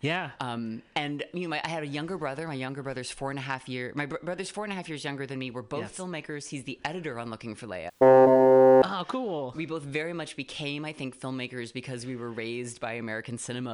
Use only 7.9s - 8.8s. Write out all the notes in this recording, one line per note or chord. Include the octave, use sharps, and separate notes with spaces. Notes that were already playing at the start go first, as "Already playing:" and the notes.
C3
C3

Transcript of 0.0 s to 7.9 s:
Yeah. Um, and you know, my, I had a younger brother. My younger brother's four and a half year. My br- brother's four and a half years younger than me. We're both Yes. filmmakers. He's the editor on Looking for Leia.